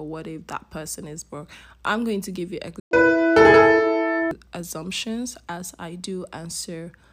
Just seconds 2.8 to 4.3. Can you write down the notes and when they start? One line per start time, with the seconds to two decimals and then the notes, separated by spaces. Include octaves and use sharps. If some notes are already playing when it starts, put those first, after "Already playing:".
2.93 E4 B4
3.36 A4
3.45 G#4
3.54 A4
3.79 E4